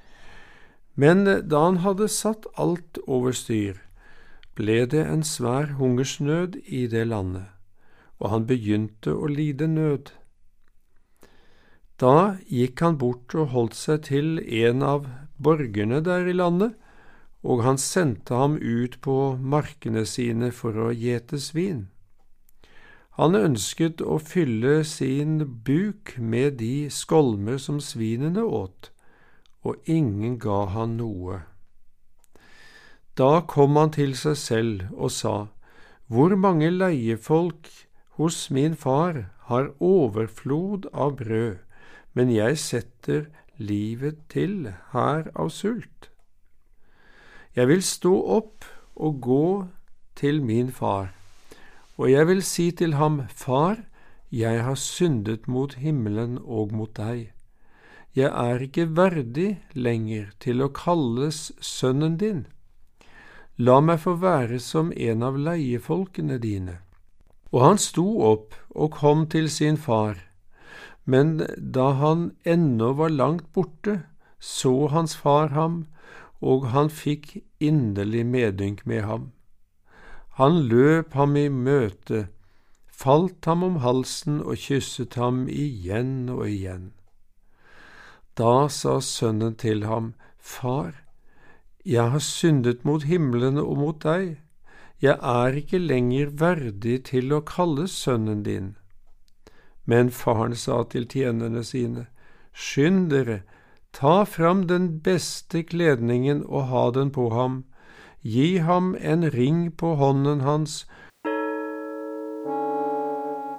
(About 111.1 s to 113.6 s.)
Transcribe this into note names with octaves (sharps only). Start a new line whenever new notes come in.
D#4 A4 C#5
D3 C#4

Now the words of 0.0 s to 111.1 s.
Men da han hadde satt alt over styr, ble det en svær hungersnød i det landet, og han begynte å lide nød. Da gikk han bort og holdt seg til en av borgerne der i landet, og han sendte ham ut på markene sine for å gjete svin. Han ønsket å fylle sin buk med de skolmer som svinene åt, og ingen ga han noe. Da kom han til seg selv og sa, Hvor mange leiefolk hos min far har overflod av brød, men jeg setter livet til her av sult. Jeg vil stå opp og gå til min far, og jeg vil si til ham, Far, jeg har syndet mot himmelen og mot deg. Jeg er ikke verdig lenger til å kalles sønnen din. La meg få være som en av leiefolkene dine. Og han sto opp og kom til sin far. Men da han ennå var langt borte, så hans far ham, og han fikk inderlig medynk med ham. Han løp ham i møte, falt ham om halsen og kysset ham igjen og igjen. Da sa sønnen til ham, Far, jeg har syndet mot himmelen og mot deg, jeg er ikke lenger verdig til å kalles sønnen din. Men faren sa til tjenerne sine, Skynd dere, ta fram den beste kledningen og ha den på ham, gi ham en ring på hånden hans